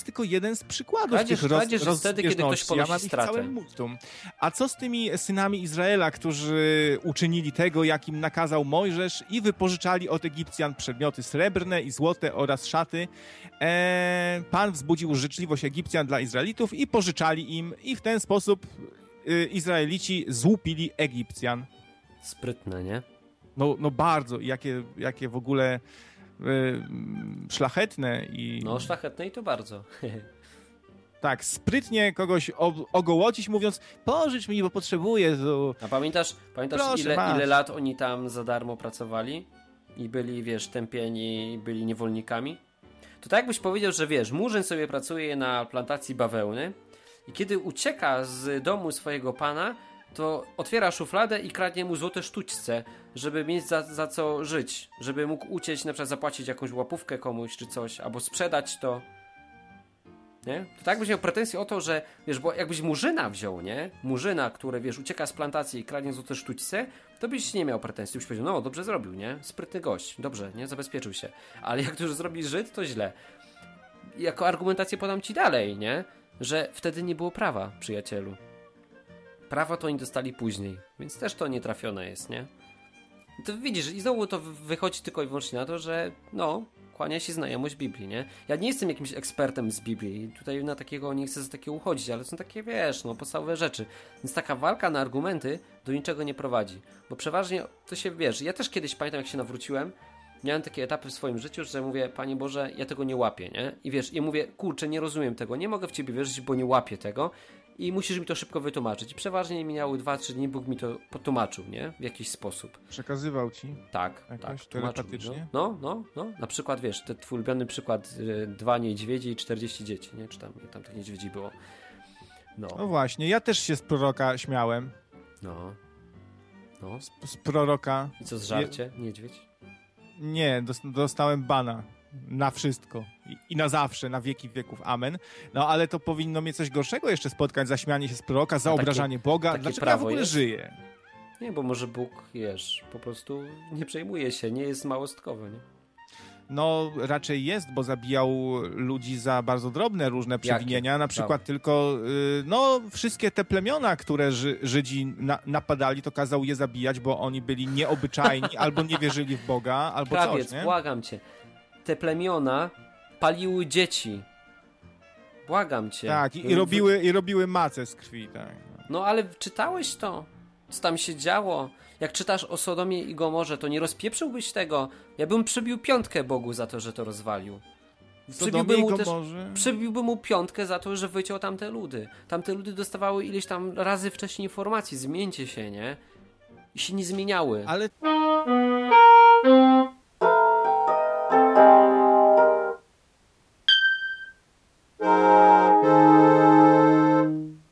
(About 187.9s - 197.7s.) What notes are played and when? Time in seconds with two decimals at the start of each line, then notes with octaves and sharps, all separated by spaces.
188.03 D#4
188.46 B3
188.90 A#4
189.43 C4
190.21 A3 B4 F5 A#5
190.64 G5
190.87 D#5
191.30 C4 A4
191.55 G3 G#3 C4 F5
192.37 A#4
193.68 G6
195.01 F#3 D#4 G#4 A#4 C5
195.82 D#3 A4 C5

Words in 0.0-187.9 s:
tylko jeden z przykładów Kradzież- tych roz, kradzież wtedy, kiedy ktoś ja ponosi ich stratę. A co z tymi synami Izraela, którzy uczynili tego, jak im nakazał Mojżesz i wypożyczali od Egipcjan przedmioty srebrne i złote oraz szaty? E, Pan wzbudził życzliwość Egipcjan dla Izraelitów i pożyczali im i w ten sposób y, Izraelici złupili Egipcjan. Sprytne, nie? No, no bardzo. Jakie, jakie w ogóle y, szlachetne i No, szlachetne i to bardzo. tak, sprytnie kogoś ogołocić, mówiąc pożycz mi, bo potrzebuję. To... A pamiętasz, pamiętasz Proszę, ile, masz. ile lat oni tam za darmo pracowali? I byli, wiesz, tępieni, byli niewolnikami? To tak jakbyś powiedział, że wiesz, murzyn sobie pracuje na plantacji bawełny i kiedy ucieka z domu swojego pana, to otwiera szufladę i kradnie mu złote sztućce, żeby mieć za, za co żyć. Żeby mógł uciec, na przykład zapłacić jakąś łapówkę komuś czy coś, albo sprzedać to. Nie? To tak byś miał pretensję o to, że wiesz, bo jakbyś murzyna wziął, nie? Murzyna, który wiesz, ucieka z plantacji i kradnie złote sztućce, to byś nie miał pretensji. Byś powiedział, no dobrze zrobił, nie? Sprytny gość, dobrze, nie? Zabezpieczył się. Ale jak to już zrobi Żyd, to źle. Jako argumentację podam ci dalej, nie? Że wtedy nie było prawa, przyjacielu. Prawo to oni dostali później, więc też to nietrafione jest, nie? To widzisz, i znowu to wychodzi tylko i wyłącznie na to, że no, kłania się znajomość Biblii, nie? Ja nie jestem jakimś ekspertem z Biblii, tutaj na takiego nie chcę za takiego uchodzić, ale są takie, wiesz, no, podstawowe rzeczy. Więc taka walka na argumenty do niczego nie prowadzi, bo przeważnie to się, wiesz, ja też kiedyś pamiętam, jak się nawróciłem, miałem takie etapy w swoim życiu, że mówię, Panie Boże, ja tego nie łapię, nie? I wiesz, i mówię, kurczę, nie rozumiem tego, nie mogę w Ciebie wierzyć, bo nie łapię tego i musisz mi to szybko wytłumaczyć. Przeważnie minęły 2-3 dni, Bóg mi to potłumaczył, nie? W jakiś sposób. Przekazywał ci. Tak, tak, tłumaczył mi, telepatycznie? No, no, no, na przykład, wiesz, ten twój ulubiony przykład, y, dwa niedźwiedzie i 40 dzieci, nie? Czy tam, tam tych niedźwiedzi było. No No, właśnie, ja też się z proroka śmiałem. no, no. Z, z proroka. I co z żarcie? Niedźwiedź? Nie, dos- dostałem bana. Na wszystko. I, na zawsze, na wieki wieków. Amen. No ale to powinno mnie coś gorszego jeszcze spotkać, za śmianie się z proroka, za takie- obrażanie Boga. takie Dlaczego ja w ogóle jest? żyję? Nie, bo może Bóg, wiesz, po prostu nie przejmuje się, nie jest małostkowy, nie? No, raczej jest, bo zabijał ludzi za bardzo drobne różne przewinienia. Na przykład Dawaj. tylko, y, no, wszystkie te plemiona, które Ży Żydzi na napadali, to kazał je zabijać, bo oni byli nieobyczajni, albo nie wierzyli w Boga, albo Krawiec, coś, nie? błagam cię. Te plemiona paliły dzieci. Błagam cię. Tak, i, i, robiły, i robiły macę z krwi, tak. No ale czytałeś to? Co tam się działo? Jak czytasz o Sodomie i Gomorze, to nie rozpieprzyłbyś tego. Ja bym przybił piątkę Bogu za to, że to rozwalił. I mu też, Gomorze. przybiłbym mu piątkę za to, że wyciął tamte ludy. Tamte ludy dostawały ileś tam razy wcześniej informacji, zmieńcie się, nie? I się nie zmieniały. Ale